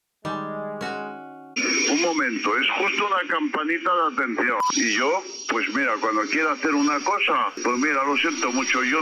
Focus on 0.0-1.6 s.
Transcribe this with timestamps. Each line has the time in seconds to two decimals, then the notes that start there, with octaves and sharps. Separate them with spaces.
0.25 D#3 G3 G#3
0.81 C#4 F#4